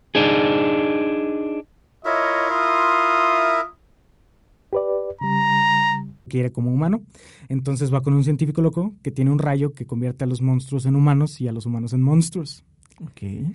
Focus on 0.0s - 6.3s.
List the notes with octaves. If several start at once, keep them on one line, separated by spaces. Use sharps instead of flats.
D4 D#4 G#4
E4 F4 A#4 C#5 D#5 E5
F4 C6 D#6
G4 B4 D5
C#3 G3 A#5